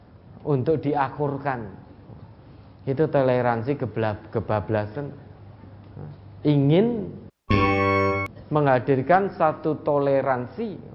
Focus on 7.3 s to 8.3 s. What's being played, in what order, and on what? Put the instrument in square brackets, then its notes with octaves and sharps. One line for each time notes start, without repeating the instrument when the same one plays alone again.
[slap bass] G2 [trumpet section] G3 C#6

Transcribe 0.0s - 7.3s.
untuk diakurkan Itu toleransi kebablasan. Ingin